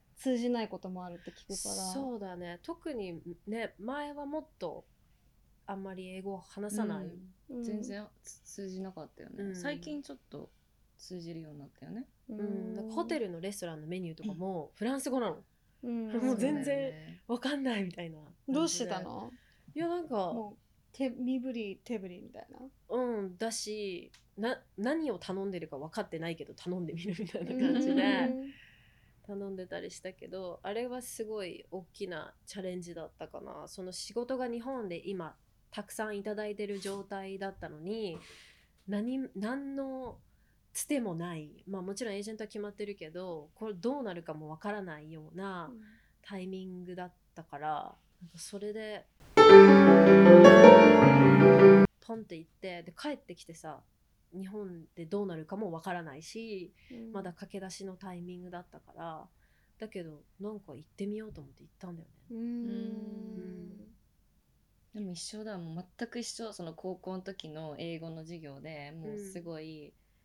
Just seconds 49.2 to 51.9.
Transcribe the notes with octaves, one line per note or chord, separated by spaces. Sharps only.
A4
G3 G4
C#4
E3
G3
F3
A3 C#5
A3 A#4
D4
C#3
G3
E3 G4
G3 G4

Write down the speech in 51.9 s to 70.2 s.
ポンって行ってで帰ってきてさ日本でどうなるかもわからないしうん。まだ駆け出しのタイミングだったからだけどなんか行ってみようと思って行ったんだよね。ううん。でも一緒だ。もう全く一緒。その高校の時の英語の授業でもうすごい